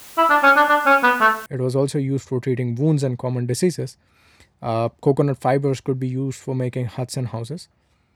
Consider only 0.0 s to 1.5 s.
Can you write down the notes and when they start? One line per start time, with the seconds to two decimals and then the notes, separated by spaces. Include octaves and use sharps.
0.18 E4
0.30 D4
0.43 C#4
0.56 D4
0.69 D4
0.86 C#4
1.03 B3
1.21 A3